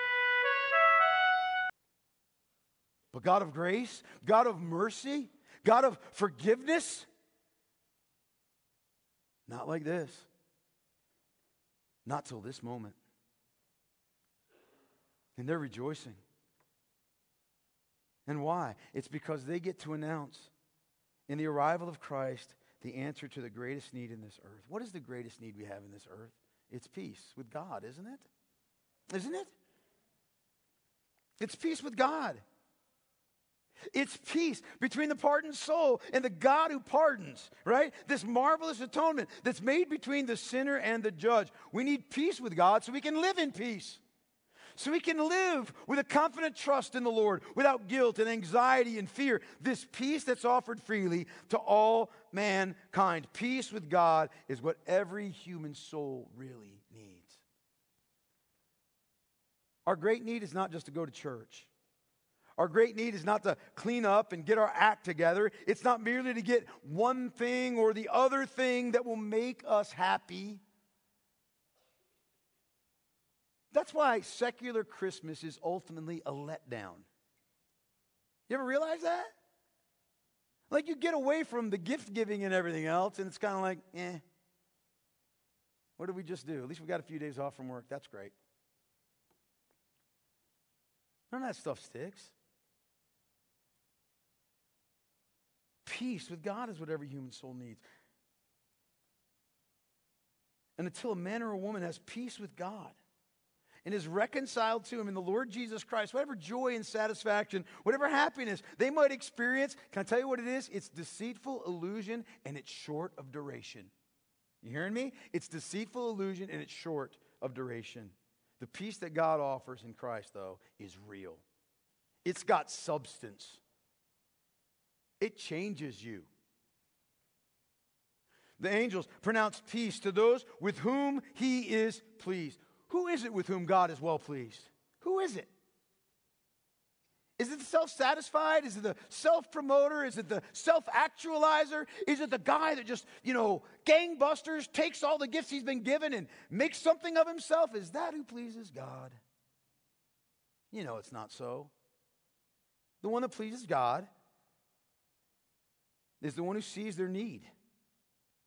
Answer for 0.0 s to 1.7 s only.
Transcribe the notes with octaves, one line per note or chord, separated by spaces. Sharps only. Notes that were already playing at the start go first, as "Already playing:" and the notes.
Already playing: B4
C#5
E5
F#5